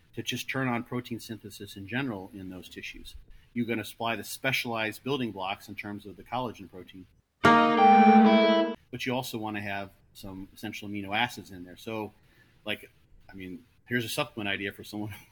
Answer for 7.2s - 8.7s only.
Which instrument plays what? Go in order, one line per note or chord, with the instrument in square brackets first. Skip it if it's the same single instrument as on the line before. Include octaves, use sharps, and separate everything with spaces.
[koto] A#3 [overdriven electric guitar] D#4 [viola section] D#5
[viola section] G#3 A3 [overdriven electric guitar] G5
[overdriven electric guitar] E4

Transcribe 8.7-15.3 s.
but you also want to have some essential amino acids in there. So, like, I mean, here's a supplement idea for someone